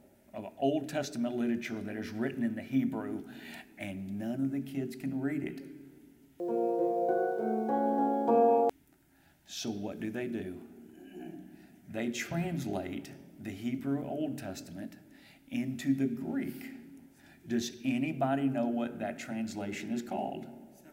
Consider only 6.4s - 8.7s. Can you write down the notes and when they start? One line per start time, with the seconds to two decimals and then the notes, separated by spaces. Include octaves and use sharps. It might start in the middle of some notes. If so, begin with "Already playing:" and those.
Already playing: F3
6.48 A#3
6.78 F3
7.08 F#4
7.38 A3
7.69 C#4
7.98 C#4
8.28 A#3